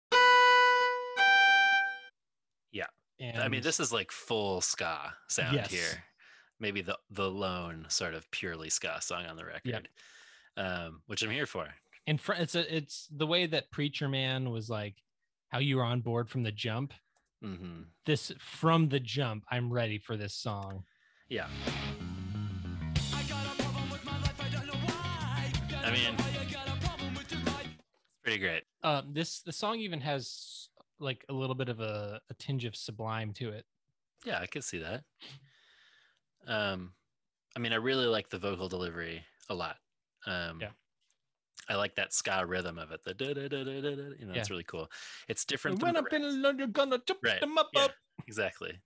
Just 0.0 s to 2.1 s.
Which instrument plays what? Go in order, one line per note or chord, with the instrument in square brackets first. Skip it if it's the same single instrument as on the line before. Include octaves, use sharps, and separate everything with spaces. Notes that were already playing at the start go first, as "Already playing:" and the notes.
[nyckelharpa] B4
G5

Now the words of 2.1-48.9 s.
Yeah. and I mean, this is like full ska sound Yes. here. Maybe the the lone sort of purely ska song on the record, um, which I'm here for. And fr- it's a it's the way that Preacher Man was like how you were on board from the jump. hmm This from the jump, I'm ready for this song. Yeah. I got a problem with my life, I don't know why. I mean- why you got a problem with your. Pretty great. Um, this the song even has like a little bit of a, a tinge of sublime to it. Yeah, I could see that. Um, I mean, I really like the vocal delivery a lot. Um, Yeah. I like that ska rhythm of it. The da da da da da. You know, it's really cool. It's different. when I've been alone, you're gonna jump Right. them up, Yeah, up. exactly.